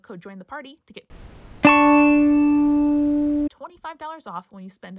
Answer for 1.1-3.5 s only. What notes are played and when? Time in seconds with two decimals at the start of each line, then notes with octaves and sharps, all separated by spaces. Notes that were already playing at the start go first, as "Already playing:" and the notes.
1.65 D4 A5 C#6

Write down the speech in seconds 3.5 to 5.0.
$25 off when you spend